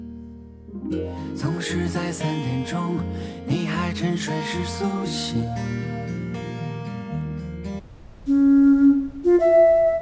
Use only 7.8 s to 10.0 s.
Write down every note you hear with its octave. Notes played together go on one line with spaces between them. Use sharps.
C#4
F4
E5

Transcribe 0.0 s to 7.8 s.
总是在三点钟，你还沉睡时苏醒，